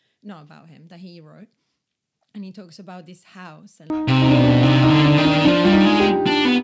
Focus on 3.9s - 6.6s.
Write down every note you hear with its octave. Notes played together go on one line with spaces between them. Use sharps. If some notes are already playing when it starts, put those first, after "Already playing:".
Already playing: D#4
C3
D#4
D4
B2 C4
D4
C3 D#4
D#4
D3
D4
D#3
D4
F3 D4
G3 F4
D#4
G#3
G4
D4
B3